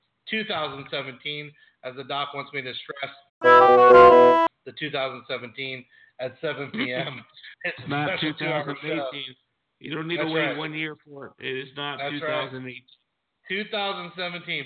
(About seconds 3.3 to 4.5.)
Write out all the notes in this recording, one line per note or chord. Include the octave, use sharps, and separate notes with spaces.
B2 E4
G4
B2
F#4
B2 F4
B2 E4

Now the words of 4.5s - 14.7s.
the 2017 at 7 p.m. it's not 2018. You don't need That's to wait right. one year for it. It is not That's 2008. Right. 2017.